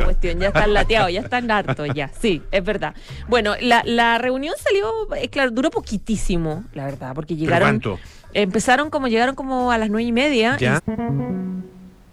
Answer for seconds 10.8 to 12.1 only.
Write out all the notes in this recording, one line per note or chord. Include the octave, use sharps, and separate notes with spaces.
A3
A#3
C#3
B3
F#3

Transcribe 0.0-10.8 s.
cuestión, ya están lateados, ya están hartos, ya, sí, es verdad. Bueno, la, la reunión salió, eh, claro, duró poquitísimo, la verdad, porque ¿Pero llegaron, cuánto? empezaron como llegaron como a las nueve y media Ya.